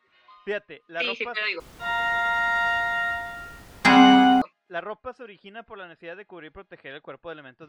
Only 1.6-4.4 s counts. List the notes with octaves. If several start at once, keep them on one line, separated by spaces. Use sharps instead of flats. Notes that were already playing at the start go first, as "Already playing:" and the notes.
F5 A#5
G3 C4 G#4 F#5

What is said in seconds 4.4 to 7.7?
la ropa se origina por la necesidad de cubrir y proteger el cuerpo de elementos